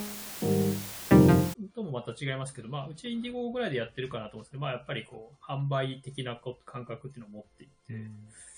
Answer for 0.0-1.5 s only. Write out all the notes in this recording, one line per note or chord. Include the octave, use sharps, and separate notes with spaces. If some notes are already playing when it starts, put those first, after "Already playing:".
Already playing: G#3
G#2 D#3 G3
G1 F2 C3 D#3 G3
F3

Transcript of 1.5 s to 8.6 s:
ともまた違いますけど、まあ、うちインディゴゴぐらいでやってるかなと思うんですけど、まあ、やっぱりこう、販売的なこ感覚っていうのを持っていて、